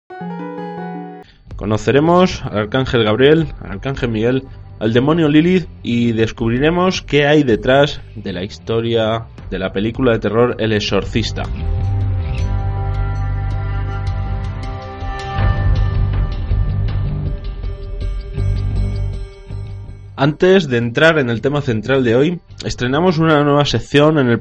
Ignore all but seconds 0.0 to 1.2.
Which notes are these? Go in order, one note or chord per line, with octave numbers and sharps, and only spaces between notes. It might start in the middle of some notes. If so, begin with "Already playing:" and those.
F#4
F3 G#4
A#4
D4 B4
F3 G#4
F3 F#4
D4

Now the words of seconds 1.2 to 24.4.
Conoceremos al arcángel Gabriel, al arcángel Miguel, al demonio Lilith y descubriremos qué hay detrás de la historia de la película de terror El Exorcista. Antes de entrar en el tema central de hoy, estrenamos una nueva sección en el